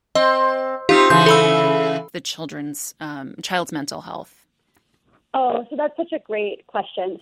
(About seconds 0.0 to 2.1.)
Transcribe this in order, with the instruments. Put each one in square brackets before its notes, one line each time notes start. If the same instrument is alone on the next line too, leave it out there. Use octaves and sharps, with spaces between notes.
[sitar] C4 [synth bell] D#5
[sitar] C4 D#4 F4 [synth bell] G4
[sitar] C#3 E3 [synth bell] G6
[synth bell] A4 B5 E6